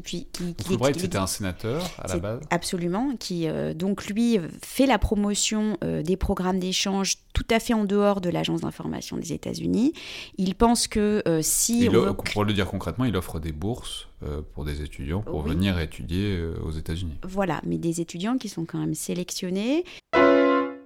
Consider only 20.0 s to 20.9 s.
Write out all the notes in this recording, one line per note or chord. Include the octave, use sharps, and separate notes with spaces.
C#4 F4 B4 E5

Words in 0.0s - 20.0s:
qui, qui, Fulbright, c'était un sénateur à la base. Absolument, qui euh, donc lui fait la promotion euh, des programmes d'échange tout à fait en dehors de l'agence d'information des États-Unis. Il pense que euh, si Il on o- veut- Pour le dire concrètement, il offre des bourses pour des étudiants pour Oui. venir étudier aux États-Unis. Voilà, mais des étudiants qui sont quand même sélectionnés